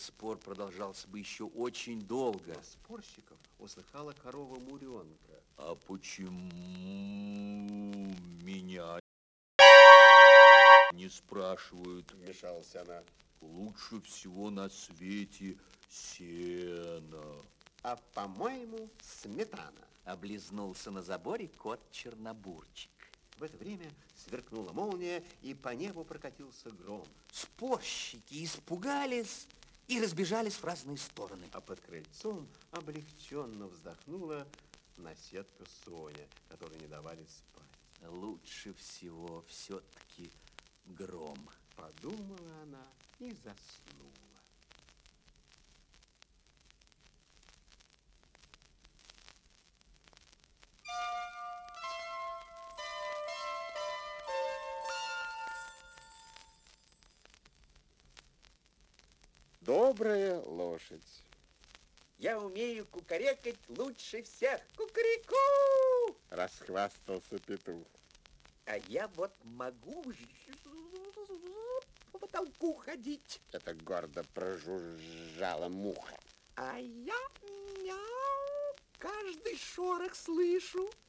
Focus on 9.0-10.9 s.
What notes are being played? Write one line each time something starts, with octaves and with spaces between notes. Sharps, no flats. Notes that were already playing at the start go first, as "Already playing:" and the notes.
C#5 G5 A#5 B5